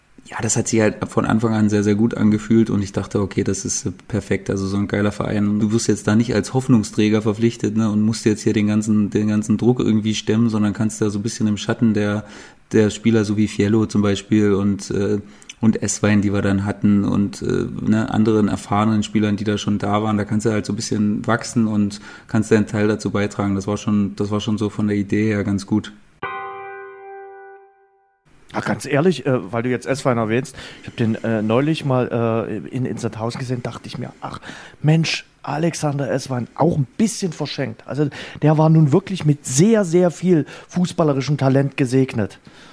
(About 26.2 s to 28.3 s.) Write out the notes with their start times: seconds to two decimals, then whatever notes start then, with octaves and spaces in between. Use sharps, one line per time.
26.23 G4 B4 G5 C6 D#6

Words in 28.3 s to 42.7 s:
Ach, ganz ehrlich, äh, weil du jetzt Esswein erwähnst, ich habe den äh, neulich mal äh, in, in Sandhausen gesehen, dachte ich mir, ach Mensch, Alexander Esswein auch ein bisschen verschenkt. Also der war nun wirklich mit sehr, sehr viel fußballerischem Talent gesegnet.